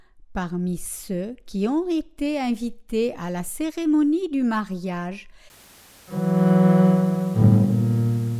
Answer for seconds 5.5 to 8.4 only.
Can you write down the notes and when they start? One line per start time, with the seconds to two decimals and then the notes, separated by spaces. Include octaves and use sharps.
6.12 E3 F#3
7.35 G1 A2
7.66 A#2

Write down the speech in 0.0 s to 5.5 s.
Parmi ceux qui ont été invités à la cérémonie du mariage,